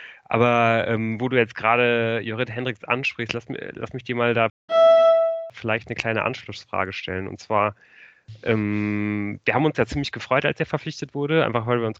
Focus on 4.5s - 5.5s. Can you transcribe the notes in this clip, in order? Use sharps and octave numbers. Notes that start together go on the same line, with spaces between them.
E5